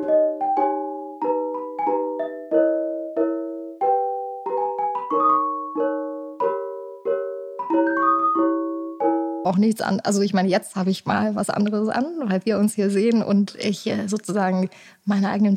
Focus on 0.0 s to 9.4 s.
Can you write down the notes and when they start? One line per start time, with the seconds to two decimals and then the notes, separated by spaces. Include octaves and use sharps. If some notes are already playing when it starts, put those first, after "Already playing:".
Already playing: D#4 G4 C#5
0.08 D#5
0.41 G5
0.57 D#4 G4 C#5 G#5
1.22 D#4 G4 B4 A#5
1.54 B5
1.79 G#5
1.86 D#4 G4 B4 A#5
2.19 E5
2.51 E4 A#4 C#5 D#5
3.17 E4 A#4 C#5 E5
3.81 G4 B4 G5
4.46 G4 B4 A#5
4.57 G#5
4.62 A#5
4.79 G#5
4.95 B5
5.10 D#4 A#4 C#5 C#6
5.20 D#6
5.29 C#6
5.76 D#4 A#4 C#5
6.40 G4 A#4 C#5 B5
7.05 G4 A#4 C#5
7.59 B5
7.70 E4 G4 C#5 A#5
7.87 G6
7.97 C#6
8.03 D#6
8.19 D#6
8.35 E4 G4 C#5 C#6
9.00 E4 A#4 C#5 G#5